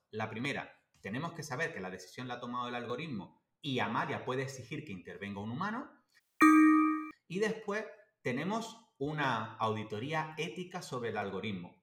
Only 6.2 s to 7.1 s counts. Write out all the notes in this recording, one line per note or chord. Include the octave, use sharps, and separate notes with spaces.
D#4 D6 D#6 A#6 D7